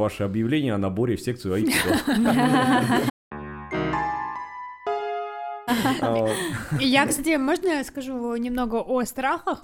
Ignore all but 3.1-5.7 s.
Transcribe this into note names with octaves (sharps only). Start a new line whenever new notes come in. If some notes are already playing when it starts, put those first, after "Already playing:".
D2
C2 D#3 D#4 F#4 C7
G#5 A5 B5 C6 D6 A6
B5
G#4 F5